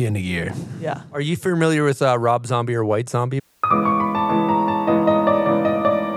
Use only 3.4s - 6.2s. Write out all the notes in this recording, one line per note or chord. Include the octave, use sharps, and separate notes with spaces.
D#6
C#3 E3 G#3 B3 D6
C#6
B5
A5
C#3 E3 G#3 B3 A5
A#5
A5
C#3 E3 G#3 B3 D#5
D#5
D5
C#3 E3 G#3 B3 D5
D#5
D5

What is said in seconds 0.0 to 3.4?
you in into gear. Yeah. Are you familiar with uh, Rob Zombie or White Zombie